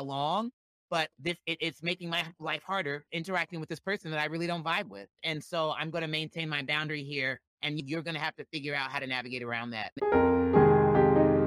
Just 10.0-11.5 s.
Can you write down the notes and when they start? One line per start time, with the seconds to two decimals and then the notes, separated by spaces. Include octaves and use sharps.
10.01 G#4
10.12 F2 A#4
10.53 C3 D#3 G#3 G#4
10.94 F2 G4
11.16 D#4